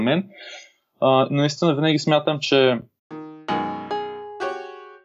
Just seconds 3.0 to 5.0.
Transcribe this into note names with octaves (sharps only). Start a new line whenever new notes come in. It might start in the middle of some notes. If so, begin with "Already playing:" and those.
D#3
F#2 B2 D#3 G#3
G#4
F#4 G4 C#5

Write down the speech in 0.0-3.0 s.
мен. А, наистина винаги смятам, че